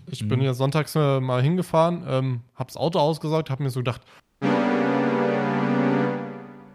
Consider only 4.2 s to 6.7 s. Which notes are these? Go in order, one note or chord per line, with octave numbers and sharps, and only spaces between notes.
C#3 G3 A#3 B3 D4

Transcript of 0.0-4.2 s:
ich Mhm. bin ja sonntags äh, mal hingefahren, ähm, habe das Auto ausgesaugt, habe mir so gedacht,